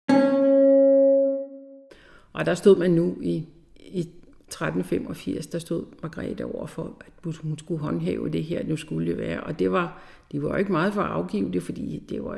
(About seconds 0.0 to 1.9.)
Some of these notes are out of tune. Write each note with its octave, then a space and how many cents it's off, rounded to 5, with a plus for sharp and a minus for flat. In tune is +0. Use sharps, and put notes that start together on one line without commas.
C#4 -25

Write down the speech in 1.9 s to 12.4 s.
Og der stod man nu i, i 1385, der stod Margrethe over for, at hun skulle håndhæve det her, nu skulle det være. Og det var, de var jo ikke meget for at afgive det, fordi det var